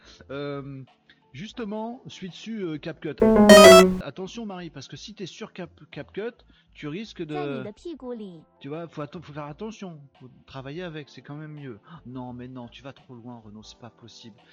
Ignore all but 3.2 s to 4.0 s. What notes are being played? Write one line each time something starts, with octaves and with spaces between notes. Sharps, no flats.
A3
G#3
G3 D#5
F#3 E5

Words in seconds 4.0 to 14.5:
Attention Marie, parce que si tu es sur Cap CapCut, tu risques de... Tu vois, faut, faut faire attention. Faut travailler avec, c'est quand même mieux. Non, mais non, tu vas trop loin Renaud, c'est pas possible.